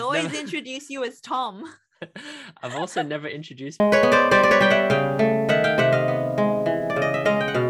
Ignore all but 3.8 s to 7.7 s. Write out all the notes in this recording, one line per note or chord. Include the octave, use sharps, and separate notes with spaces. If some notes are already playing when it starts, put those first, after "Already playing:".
Already playing: G#3
B4 C#5
B3
C5 D5
G3 C5 D5
D5
B4 C#5
G3 G5
E5 F#5
C#3 F5 G5
A3
D#3 E5 F#5
F5 G5
C3 E5 F#5
D#5 F5
B3
G#3
E3
D5
C#3
D#5
E5
G#3 D#5 F5
G5
F#5
B2 F5